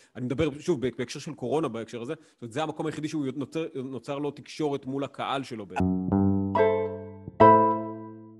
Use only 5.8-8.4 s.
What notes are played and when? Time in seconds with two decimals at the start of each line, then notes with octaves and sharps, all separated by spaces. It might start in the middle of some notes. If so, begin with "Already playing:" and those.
Already playing: F#2
6.12 G2
6.55 A4 C5 E5 B5
7.40 A2 A4 C5 E5 B5